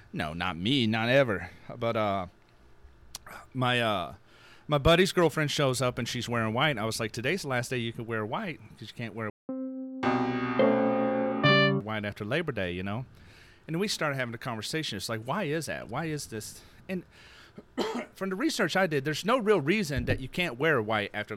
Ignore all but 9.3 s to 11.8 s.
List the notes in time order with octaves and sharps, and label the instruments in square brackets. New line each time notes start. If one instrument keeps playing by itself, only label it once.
[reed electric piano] C4
[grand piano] C2 B2
[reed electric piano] A3 C#4 [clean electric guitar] C5
[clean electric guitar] C#3 G3 [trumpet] D5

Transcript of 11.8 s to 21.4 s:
white after Labor Day, you know. And then we started having a conversation. It's like, why is that? Why is this? And from the research I did, there's no real reason that you can't wear white after